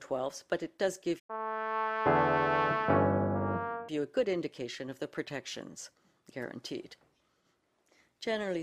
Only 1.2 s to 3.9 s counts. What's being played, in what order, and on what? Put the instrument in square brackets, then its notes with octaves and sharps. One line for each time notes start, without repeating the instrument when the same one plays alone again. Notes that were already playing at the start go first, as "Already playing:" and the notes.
[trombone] A3
[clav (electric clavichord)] E2 D3 G#4
G1 E3 C#4
[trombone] A#3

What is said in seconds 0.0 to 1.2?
12, but it does give